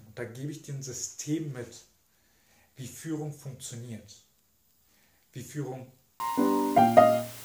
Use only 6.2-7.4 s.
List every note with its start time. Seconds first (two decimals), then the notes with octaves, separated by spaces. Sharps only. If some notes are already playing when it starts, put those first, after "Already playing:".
Already playing: A#5 C6
6.37 G3 B3 D4
6.76 A#2 F5 G5
6.97 D#5 F5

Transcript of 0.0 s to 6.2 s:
Und da gebe ich dir ein System mit, wie Führung funktioniert. Wie Führung